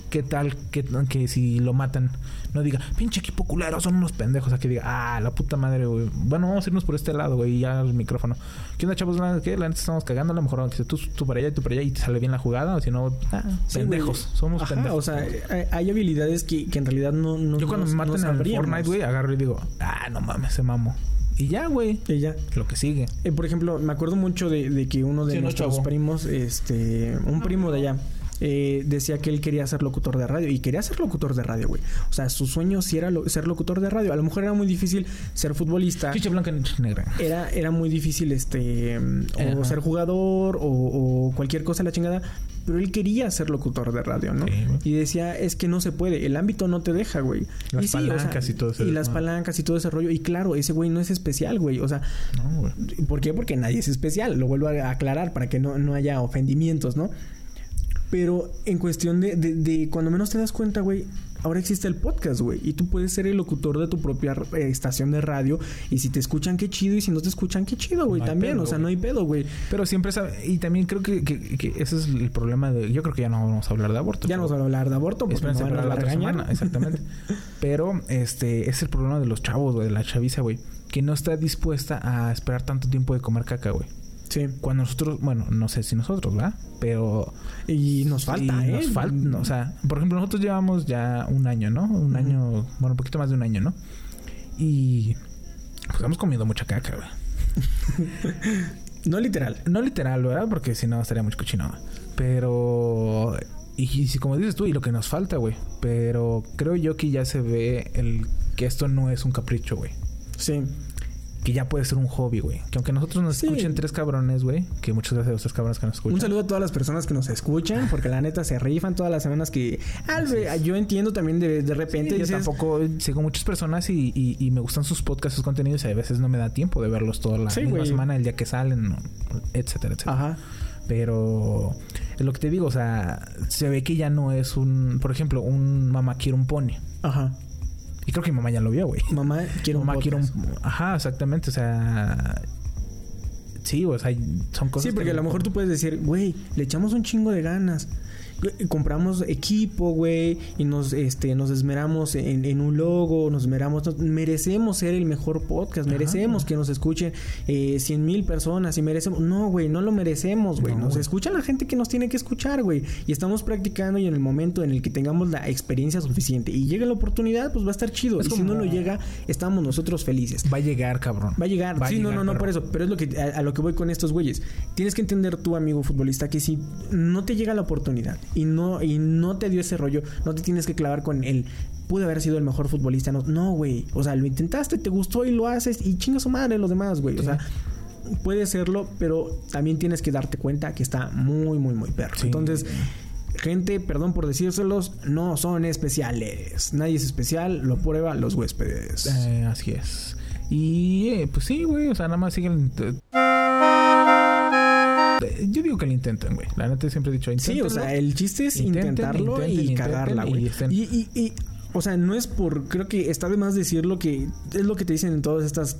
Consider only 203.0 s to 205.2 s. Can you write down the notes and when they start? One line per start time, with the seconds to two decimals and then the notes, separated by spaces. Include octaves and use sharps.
203.14 C4 F5
203.61 D#4 D#5
204.06 C4 F5
204.51 C4 G#5
204.97 D#4 A#5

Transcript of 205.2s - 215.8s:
Yo digo que lo intenten, güey. La neta siempre he dicho, Sí, o sea, el chiste es intentarlo y cagarla, güey. Y, y, y, o sea, no es por. Creo que está de más decirlo que es lo que te dicen en todas estas